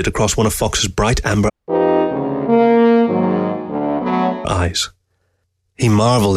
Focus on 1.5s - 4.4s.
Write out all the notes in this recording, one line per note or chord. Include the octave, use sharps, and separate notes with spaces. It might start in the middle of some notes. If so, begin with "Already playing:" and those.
F2 F3 C4 D#4 G4 B4
D2 C#3
A#3
G#2 D#3 F#3
D2
F#3 A3 B3